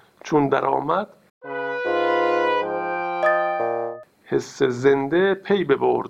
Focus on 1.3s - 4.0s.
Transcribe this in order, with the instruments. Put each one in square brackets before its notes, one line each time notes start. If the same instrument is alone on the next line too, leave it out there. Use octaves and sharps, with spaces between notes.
[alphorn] C#3 [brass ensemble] B4
[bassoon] G#2 [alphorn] F4
[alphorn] F3 [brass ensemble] G5
[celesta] D#5 D#6 A6
[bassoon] A#2